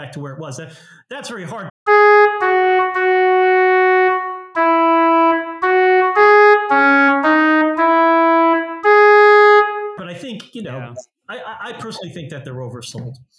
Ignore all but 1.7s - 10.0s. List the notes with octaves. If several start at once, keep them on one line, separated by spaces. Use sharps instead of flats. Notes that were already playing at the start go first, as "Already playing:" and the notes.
G#4
F#4
F#4
E4
F#4
G#4
C#4
D#4
E4
G#4